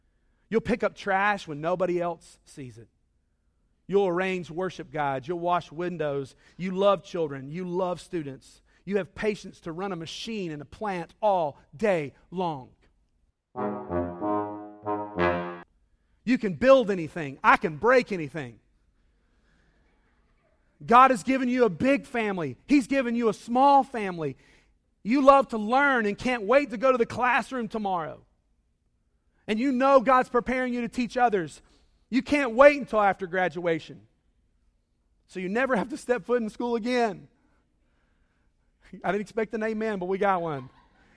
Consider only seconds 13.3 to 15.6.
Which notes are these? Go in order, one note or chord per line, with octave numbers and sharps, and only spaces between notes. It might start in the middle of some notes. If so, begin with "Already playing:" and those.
G#2 B2
F2
G#2
G#2
F2